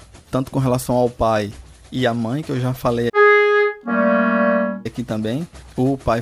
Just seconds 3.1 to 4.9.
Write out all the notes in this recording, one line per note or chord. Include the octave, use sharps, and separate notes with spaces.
G#4
A#2 G3 A3 A#3 C#4